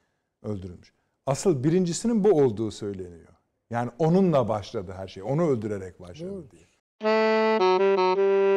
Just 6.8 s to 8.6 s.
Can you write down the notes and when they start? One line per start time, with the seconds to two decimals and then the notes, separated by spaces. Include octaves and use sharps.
7.03 A3
7.59 F#3
7.78 G3
7.97 F#3
8.15 G3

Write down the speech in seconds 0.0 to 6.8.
öldürülmüş. Asıl birincisinin bu olduğu söyleniyor. Yani onunla başladı her şey. Onu öldürerek başladı diye.